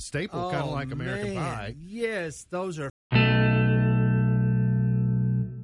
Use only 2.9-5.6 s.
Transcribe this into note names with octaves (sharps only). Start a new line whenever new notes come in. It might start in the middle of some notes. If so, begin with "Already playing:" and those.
B1 A3